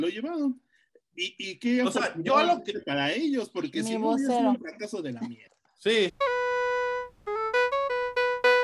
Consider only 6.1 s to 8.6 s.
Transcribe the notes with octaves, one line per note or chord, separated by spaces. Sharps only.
C#5
B4
G#4
A4
B4
C#5
B4
B4
B4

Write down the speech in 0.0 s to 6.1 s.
lo llevaron. ¿Y, y qué O sea, yo a lo que- para ellos? Porque si no, es un fracaso de la mierda. Sí,